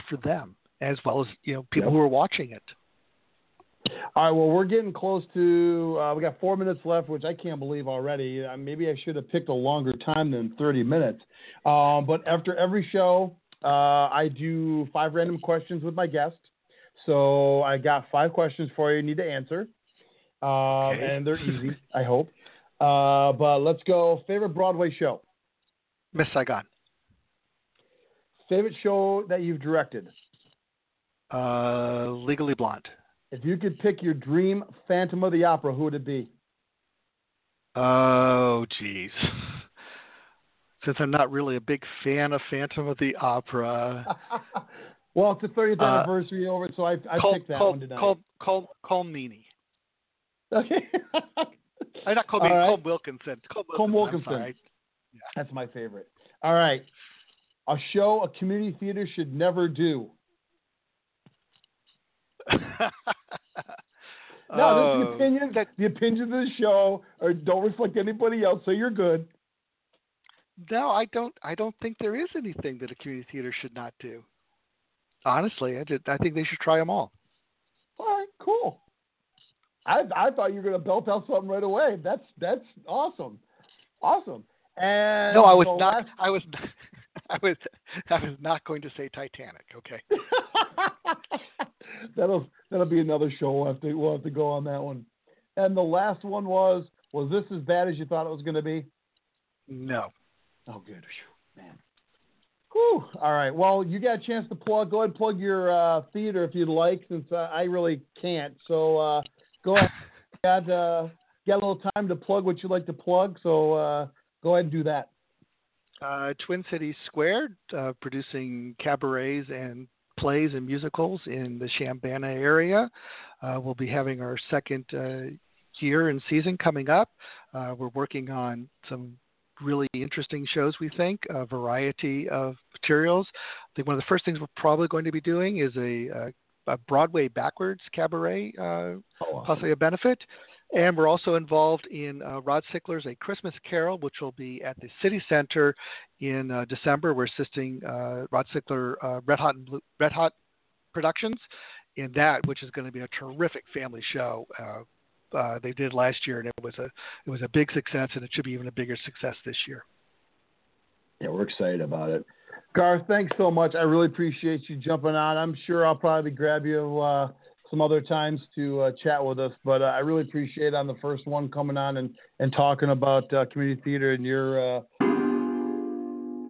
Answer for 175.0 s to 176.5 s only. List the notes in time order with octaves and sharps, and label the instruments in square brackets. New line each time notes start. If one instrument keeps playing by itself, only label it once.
[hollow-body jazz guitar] B3 D4 F4 G4 G#4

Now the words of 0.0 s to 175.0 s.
for them as well as you know people Yep. who are watching it. All right, well, we're getting close to. Uh, we got four minutes left, which I can't believe already. Uh, maybe I should have picked a longer time than 30 minutes. Um, but after every show, uh, I do five random questions with my guest. So I got five questions for you. You need to answer, um, Okay. and they're easy. I hope. Uh, but let's go. Favorite Broadway show. Miss Saigon, Favorite show that you've directed. uh, Legally Blonde, If you could pick your dream Phantom of the Opera, who would it be? Oh, jeez. Since I'm not really a big fan of Phantom of the Opera, well, it's the 30th Uh, anniversary over, so I, I Col, picked that Col, one tonight. Col, Col, Colmini. okay. I not All right. Colm Wilkinson. Colm Wilkinson. Colm Wilkinson. sorry. That's my favorite. All right. A show a community theater should never do. No, Oh, that's the opinion. that- the opinions of the show or don't reflect anybody else, so you're good. no, I don't. I don't think there is anything that a community theater should not do. Honestly, I did. I think they should try them all. All right, cool. I I thought you were gonna belt out something right away. That's that's awesome, awesome. And No, I was not. last- I was. I was. I was not going to say Titanic. Okay. that'll that'll be another show. We'll have to we'll have to go on that one. And the last one was was this as bad as you thought it was going to be? No. Oh, good, man. Whew. All right. Well, you got a chance to plug. Go ahead and plug your uh, theater if you'd like, since uh, I really can't. So uh, go ahead. got uh, a little time to plug what you'd like to plug. So uh, go ahead and do that. Uh, Twin Cities Squared, uh, producing cabarets and plays and musicals in the Chambana area. Uh, we'll be having our second uh, year and season coming up. Uh, we're working on some really interesting shows, we think, a variety of materials. I think one of the first things we're probably going to be doing is a, a, a Broadway backwards cabaret uh, possibly a benefit. And we're also involved in uh, Rod Sickler's A Christmas Carol, which will be at the City Center in uh, December. We're assisting uh, Rod Sickler uh, Red Hot and Blue, Red Hot Productions in that, which is going to be a terrific family show. Uh, uh, they did last year, and it was a it was a big success, and it should be even a bigger success this year. Yeah, we're excited about it. Garth, thanks so much. I really appreciate you jumping on. I'm sure I'll probably grab you uh, some other times to uh, chat with us, but uh, I really appreciate on the first one coming on and, and talking about uh, community theater and your uh,